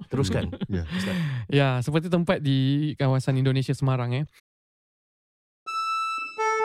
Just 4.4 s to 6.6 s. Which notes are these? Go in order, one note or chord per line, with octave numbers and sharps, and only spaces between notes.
E6
A4